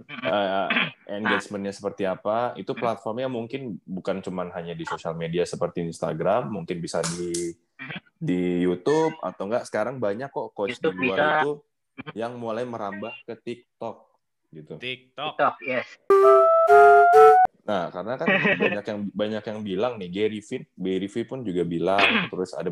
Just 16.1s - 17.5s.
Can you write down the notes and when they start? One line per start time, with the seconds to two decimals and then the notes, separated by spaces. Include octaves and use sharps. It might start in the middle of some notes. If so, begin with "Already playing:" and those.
Already playing: G4
16.24 E5
16.68 G#4 F5
17.13 A4 F#5